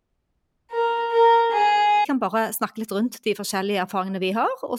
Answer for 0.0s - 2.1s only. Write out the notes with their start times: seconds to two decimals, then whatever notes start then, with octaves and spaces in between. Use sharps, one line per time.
0.72 A#4
1.12 A#4
1.52 G#4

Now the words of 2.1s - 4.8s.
kan bare snakke litt rundt de forskjellige erfaringene vi har, og